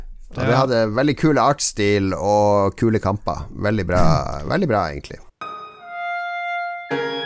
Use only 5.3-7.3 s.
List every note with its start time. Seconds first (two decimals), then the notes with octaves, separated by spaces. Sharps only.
5.41 D#6
5.79 F5
6.91 C#3 A#4 G#6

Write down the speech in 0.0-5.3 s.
Og ja. vi hadde veldig kul artsstil og kule kamper. Veldig bra, veldig bra egentlig.